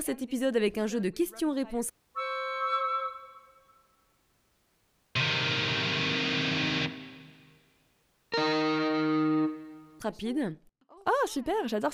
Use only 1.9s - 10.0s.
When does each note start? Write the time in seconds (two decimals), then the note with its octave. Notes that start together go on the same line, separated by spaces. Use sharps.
2.15 C5 C#6 E6
5.16 C3 D#3
8.34 D#4 A#4